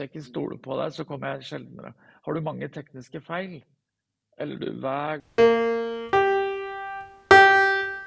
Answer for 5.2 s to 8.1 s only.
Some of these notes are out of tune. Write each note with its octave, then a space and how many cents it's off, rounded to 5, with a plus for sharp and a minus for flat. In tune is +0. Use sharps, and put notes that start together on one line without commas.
A#3 -20
G4 +0
G4 -10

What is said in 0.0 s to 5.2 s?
jeg ikke stoler på deg, så kommer jeg sjeldnere. Har du mange tekniske feil, eller du hver